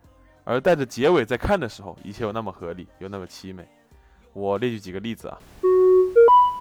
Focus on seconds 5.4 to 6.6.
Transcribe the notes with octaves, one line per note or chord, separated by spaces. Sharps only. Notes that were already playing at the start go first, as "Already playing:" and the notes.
F#4
A#4
B5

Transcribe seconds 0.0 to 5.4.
而带着结尾在看的时候，一切又那么合理，又那么凄美。我列举几个例子啊，